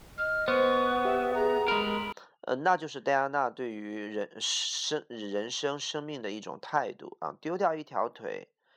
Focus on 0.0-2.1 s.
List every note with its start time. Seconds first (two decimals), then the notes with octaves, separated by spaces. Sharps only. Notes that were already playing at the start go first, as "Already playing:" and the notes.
0.18 D#5 F6
0.48 B3 C5 C#6
0.88 F#5
1.05 G4 E5
1.35 G#4 A#5
1.68 G#3 A#4 B5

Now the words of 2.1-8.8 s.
呃，那就是戴安娜对于人生、人生、生命的一种态度啊。丢掉一条腿